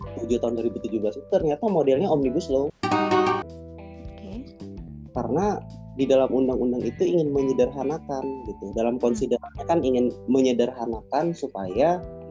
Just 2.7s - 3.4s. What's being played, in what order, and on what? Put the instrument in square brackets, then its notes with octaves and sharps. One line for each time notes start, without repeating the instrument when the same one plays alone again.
[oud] G4
[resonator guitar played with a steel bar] D#4 [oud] F#4
[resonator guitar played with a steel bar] D#4 [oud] F#4
[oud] G4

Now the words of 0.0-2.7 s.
7 tahun 2017 itu ternyata modelnya omnibus law.